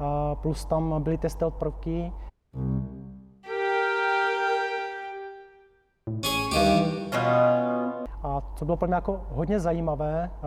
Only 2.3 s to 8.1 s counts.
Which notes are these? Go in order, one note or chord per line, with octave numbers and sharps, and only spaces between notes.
C2
G4 A#4 G5
A2
A1 C#4 G#4 C#5
D2 G2 D#3 G4
E3
B2 B3 C#4 F4